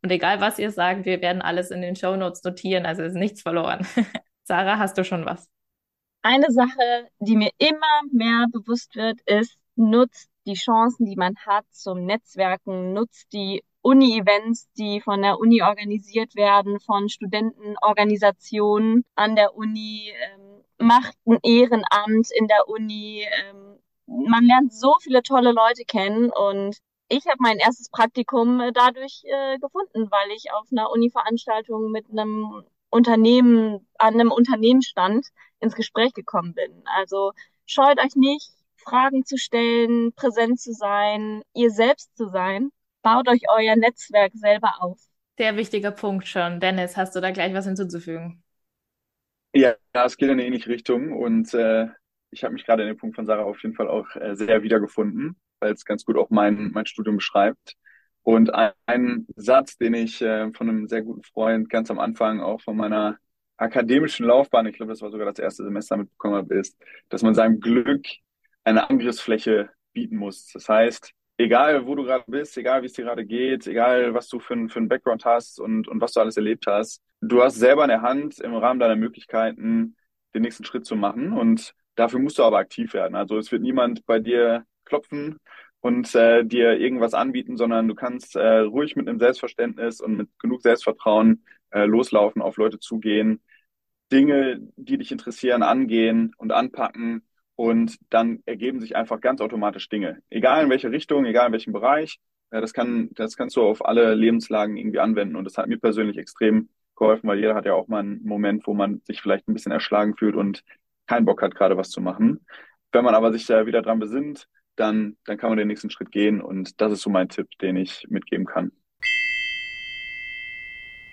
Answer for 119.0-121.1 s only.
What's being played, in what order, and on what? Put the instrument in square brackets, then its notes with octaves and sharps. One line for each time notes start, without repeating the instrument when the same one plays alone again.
[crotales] B6 C7 E7 G7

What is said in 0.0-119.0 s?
Und egal, was ihr sagt, wir werden alles in den Show Notes notieren. Also ist nichts verloren. Sarah, hast du schon was? Eine Sache, die mir immer mehr bewusst wird, ist, nutzt die Chancen, die man hat zum Netzwerken, nutzt die Uni-Events, die von der Uni organisiert werden, von Studentenorganisationen an der Uni, ähm, macht ein Ehrenamt in der Uni. Ähm, man lernt so viele tolle Leute kennen und ich habe mein erstes Praktikum äh, dadurch äh, gefunden, weil ich auf einer Uni-Veranstaltung mit einem Unternehmen, an einem Unternehmensstand ins Gespräch gekommen bin. Also scheut euch nicht, Fragen zu stellen, präsent zu sein, ihr selbst zu sein. Baut euch euer Netzwerk selber auf. Sehr wichtiger Punkt schon. Dennis, hast du da gleich was hinzuzufügen? Ja, es geht in eine ähnliche Richtung und äh, ich habe mich gerade in dem Punkt von Sarah auf jeden Fall auch äh, sehr wiedergefunden, weil es ganz gut auch mein, mein Studium beschreibt. Und ein, ein Satz, den ich äh, von einem sehr guten Freund ganz am Anfang auch von meiner akademischen Laufbahn, ich glaube, das war sogar das erste Semester mitbekommen habe, ist, dass man seinem Glück eine Angriffsfläche bieten muss. Das heißt, egal wo du gerade bist, egal wie es dir gerade geht, egal was du für, ein, für einen Background hast und, und was du alles erlebt hast, du hast selber in der Hand, im Rahmen deiner Möglichkeiten den nächsten Schritt zu machen und dafür musst du aber aktiv werden. Also es wird niemand bei dir klopfen und äh, dir irgendwas anbieten, sondern du kannst äh, ruhig mit einem Selbstverständnis und mit genug Selbstvertrauen äh, loslaufen, auf Leute zugehen, Dinge, die dich interessieren, angehen und anpacken und dann ergeben sich einfach ganz automatisch Dinge. Egal in welche Richtung, egal in welchem Bereich, äh, das kann, das kannst du auf alle Lebenslagen irgendwie anwenden und das hat mir persönlich extrem geholfen, weil jeder hat ja auch mal einen Moment, wo man sich vielleicht ein bisschen erschlagen fühlt und keinen Bock hat, gerade was zu machen. Wenn man aber sich da wieder dran besinnt, dann, dann kann man den nächsten Schritt gehen. Und das ist so mein Tipp, den ich mitgeben kann.